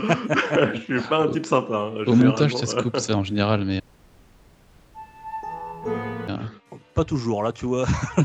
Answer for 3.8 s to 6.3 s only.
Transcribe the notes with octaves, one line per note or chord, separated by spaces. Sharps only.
A5
E3 G#4
A2 F3 A#3 B3 G#4 A4